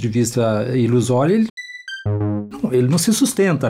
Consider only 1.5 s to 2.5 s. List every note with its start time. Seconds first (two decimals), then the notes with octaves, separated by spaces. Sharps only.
1.57 B6
1.88 G6
2.06 G#2
2.20 G#2